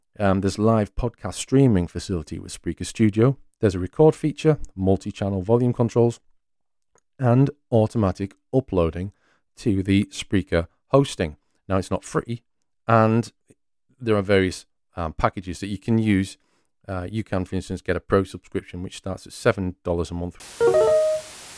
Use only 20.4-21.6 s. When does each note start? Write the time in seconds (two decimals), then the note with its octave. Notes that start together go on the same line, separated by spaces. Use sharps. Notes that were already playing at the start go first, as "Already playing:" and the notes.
20.61 A#4
20.67 F#4
20.74 D#5
20.81 A4
20.87 D#5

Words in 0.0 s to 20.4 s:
Um, there's live podcast streaming facility with Spreaker Studio. There's a record feature, multi channel volume controls, and automatic uploading to the Spreaker hosting. Now, it's not free, and there are various um, packages that you can use. Uh, you can, for instance, get a pro subscription, which starts at $7 a month,